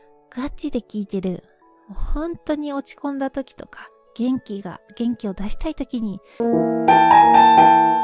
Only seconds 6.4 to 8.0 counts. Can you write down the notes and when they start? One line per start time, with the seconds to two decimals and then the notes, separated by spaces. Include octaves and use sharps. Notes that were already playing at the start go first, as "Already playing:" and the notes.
Already playing: A#3
6.52 E3
6.88 E3 G5 A5
7.11 G#5 A#5
7.22 A#3
7.34 G5 A5
7.57 E3 G5 A5